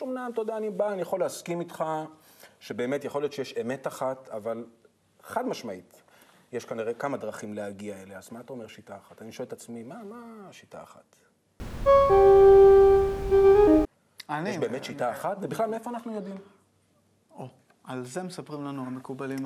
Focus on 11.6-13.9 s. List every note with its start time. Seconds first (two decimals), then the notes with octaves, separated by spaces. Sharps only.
11.86 C#5
12.10 G4
13.31 G4
13.43 G4
13.55 G#4
13.67 D#4